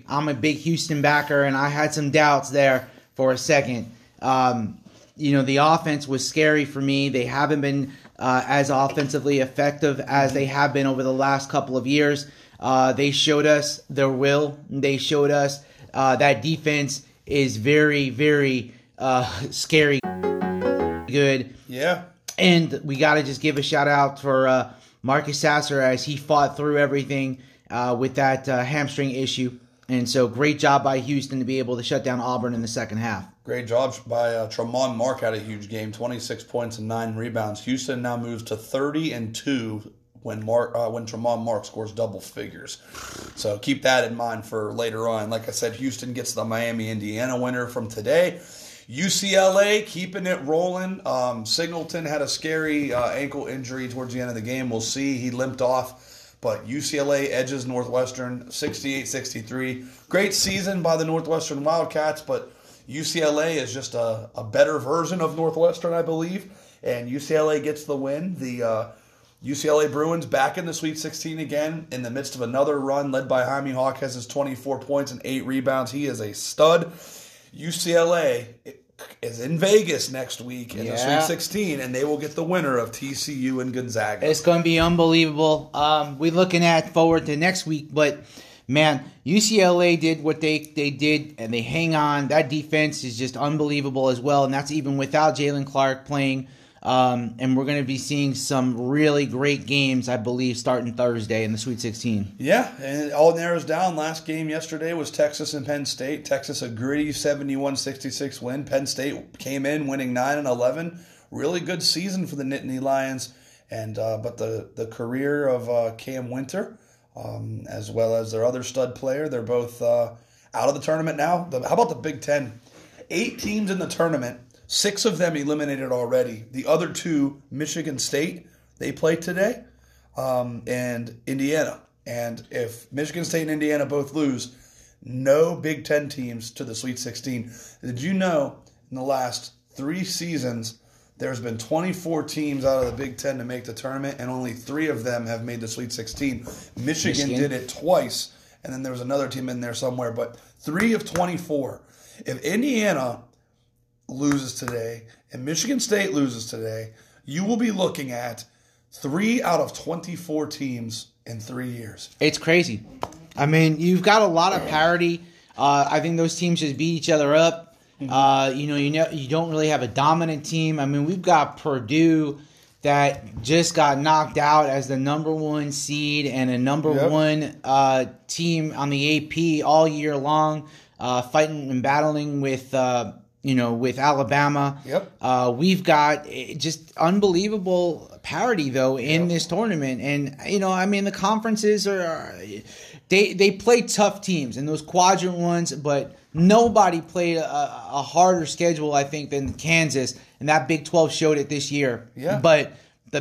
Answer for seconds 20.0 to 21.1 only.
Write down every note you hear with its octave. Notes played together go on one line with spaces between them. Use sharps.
F#2 F#4
F#3 C#4 G#4
F#2 F#4
F#3 C#4 B4
E2 G#4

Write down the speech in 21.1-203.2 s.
good. Yeah. And we got to just give a shout out for uh, Marcus Sasser as he fought through everything uh, with that uh, hamstring issue. And so, great job by Houston to be able to shut down Auburn in the second half. Great job by uh, Tramon Mark had a huge game, 26 points and nine rebounds. Houston now moves to 30 and two when Mark uh, when Tramon Mark scores double figures. So keep that in mind for later on. Like I said, Houston gets the Miami Indiana winner from today. UCLA keeping it rolling. Um, Singleton had a scary uh, ankle injury towards the end of the game. We'll see. He limped off. But UCLA edges Northwestern 68 63. Great season by the Northwestern Wildcats, but UCLA is just a, a better version of Northwestern, I believe. And UCLA gets the win. The uh, UCLA Bruins back in the Sweet 16 again in the midst of another run led by Jaime Jaquez his 24 points and eight rebounds. He is a stud. UCLA is in Vegas next week in Yeah. the Sweet 16, and they will get the winner of TCU and Gonzaga. It's going to be unbelievable. Um, we're looking at forward to next week, but man, UCLA did what they they did, and they hang on. That defense is just unbelievable as well, and that's even without Jaylen Clark playing. Um, and we're going to be seeing some really great games, I believe, starting Thursday in the Sweet 16. Yeah, and it all narrows down. Last game yesterday was Texas and Penn State. Texas a gritty 71-66 win. Penn State came in winning 9 and 11. Really good season for the Nittany Lions. And uh, but the the career of uh, Cam Wynter, um, as well as their other stud player, they're both uh, out of the tournament now. The, how about the Big Ten? Eight teams in the tournament. Six of them eliminated already. The other two, Michigan State, they play today um, and Indiana. And if Michigan State and Indiana both lose, no Big Ten teams to the Sweet 16. Did you know in the last three seasons, there's been 24 teams out of the Big Ten to make the tournament, and only three of them have made the Sweet 16. Michigan, Michigan. did it twice, and then there was another team in there somewhere, but three of 24. If Indiana loses today and Michigan State loses today, you will be looking at three out of 24 teams in three years. It's crazy. I mean, you've got a lot of parity. Uh, I think those teams just beat each other up. Uh, you know, you know, you don't really have a dominant team. I mean, we've got Purdue that just got knocked out as the number one seed and a number Yep. one uh, team on the AP all year long, uh, fighting and battling with. Uh, you know, with Alabama, Yep. uh, we've got eh, just unbelievable parity though in Yep. this tournament, and you know, I mean, the conferences are, are they they play tough teams and those quadrant ones, but nobody played a, a harder schedule, I think, than Kansas, and that Big Twelve showed it this year. Yeah. but the